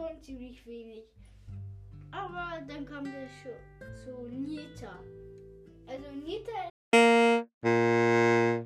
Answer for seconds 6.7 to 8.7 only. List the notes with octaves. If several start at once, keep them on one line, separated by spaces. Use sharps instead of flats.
A#3
A#2